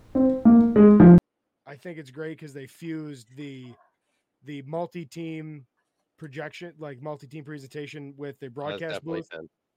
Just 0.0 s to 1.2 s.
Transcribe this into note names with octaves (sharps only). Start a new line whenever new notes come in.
C4
A#3
G#3
F3